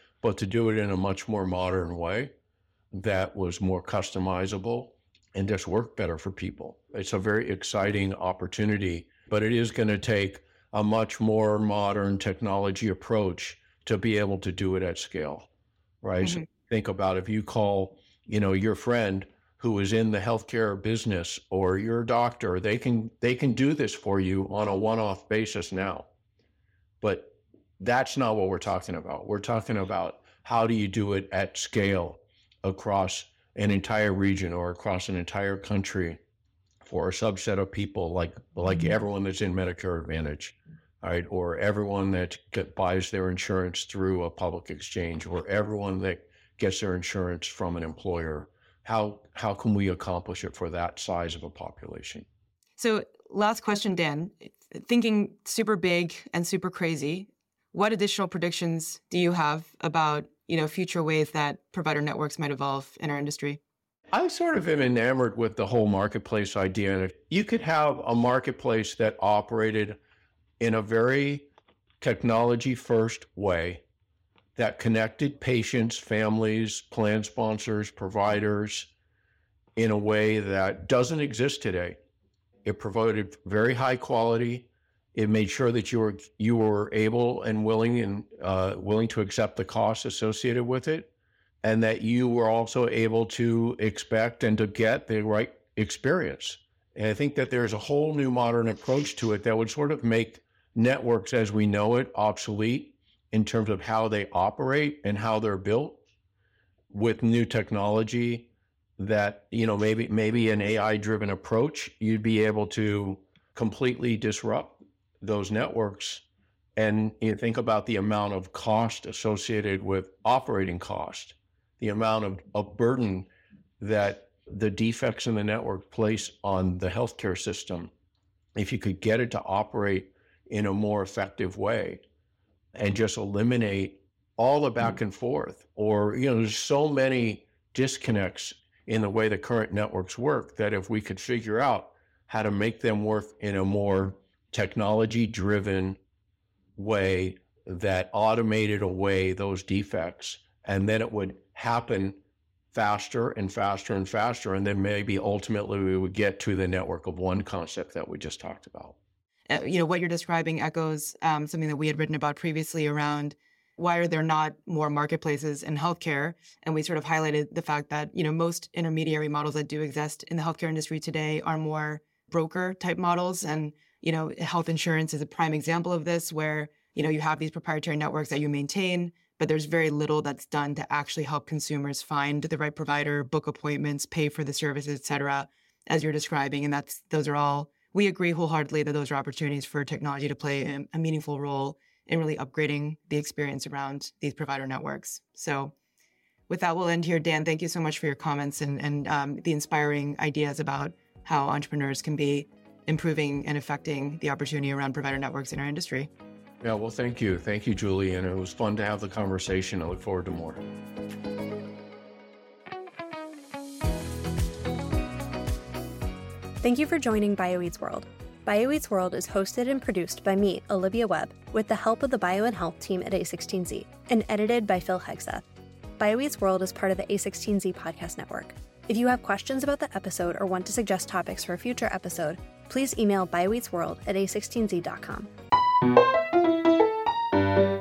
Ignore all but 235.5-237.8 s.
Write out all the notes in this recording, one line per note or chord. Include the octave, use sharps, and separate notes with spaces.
B5
B2
C5
E5
F4
E4
E4
A4
A#5
G2
G3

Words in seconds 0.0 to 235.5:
but to do it in a much more modern way that was more customizable and just work better for people. It's a very exciting opportunity, but it is going to take a much more modern technology approach to be able to do it at scale right? Mm-hmm. So think about if you call, you know, your friend who is in the healthcare business or your doctor, they can they can do this for you on a one-off basis now. But that's not what we're talking about. We're talking about how do you do it at scale across an entire region or across an entire country for a subset of people like like mm-hmm. everyone that's in Medicare Advantage right? Or everyone that buys their insurance through a public exchange, or everyone that gets their insurance from an employer. How how can we accomplish it for that size of a population? So, last question, Dan. Thinking super big and super crazy, what additional predictions do you have about you know future ways that provider networks might evolve in our industry? I sort of am enamored with the whole marketplace idea. You could have a marketplace that operated in a very technology first way that connected patients, families, plan sponsors, providers in a way that doesn't exist today. It provided very high quality. It made sure that you were you were able and willing and uh, willing to accept the costs associated with it, and that you were also able to expect and to get the right experience. And I think that there's a whole new modern approach to it that would sort of make networks as we know it obsolete in terms of how they operate and how they're built with new technology that you know maybe maybe an AI driven approach you'd be able to completely disrupt those networks. And you think about the amount of cost associated with operating cost the amount of, of burden that the defects in the network place on the healthcare system. If you could get it to operate in a more effective way and just eliminate all the back hmm. and forth. Or, you know, there's so many disconnects in the way the current networks work that if we could figure out how to make them work in a more technology driven way that automated away those defects, and then it would happen faster and faster and faster. And then maybe ultimately we would get to the network of one concept that we just talked about. Uh, you know what you're describing echoes um, something that we had written about previously around why are there not more marketplaces in healthcare? And we sort of highlighted the fact that, you know, most intermediary models that do exist in the healthcare industry today are more broker type models. And, you know, health insurance is a prime example of this where, you know, you have these proprietary networks that you maintain, but there's very little that's done to actually help consumers find the right provider, book appointments, pay for the services, et cetera, as you're describing. And that's, those are all, we agree wholeheartedly that those are opportunities for technology to play a, meaningful role in really upgrading the experience around these provider networks. So with that, we'll end here. Dan, thank you so much for your comments and, and um, the inspiring ideas about how entrepreneurs can be improving and affecting the opportunity around provider networks in our industry. Yeah, well, thank you. Thank you, Julie. And it was fun to have the conversation. I look forward to more. Thank you for joining BioEats World. BioEats World is hosted and produced by me, Olivia Webb, with the help of the Bio and Health team at A16Z, and edited by Phil Hegseth. BioEats World is part of the A16Z podcast network. If you have questions about the episode or want to suggest topics for a future episode, please email bioeatsworld at a16z.com.